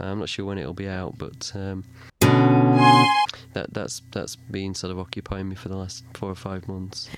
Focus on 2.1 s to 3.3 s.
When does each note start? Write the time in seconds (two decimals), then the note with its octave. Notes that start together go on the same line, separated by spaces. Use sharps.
2.21 B2 D3 C#4
2.77 G#5 C6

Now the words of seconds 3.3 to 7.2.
that that's that's been sort of occupying me for the last four or five months.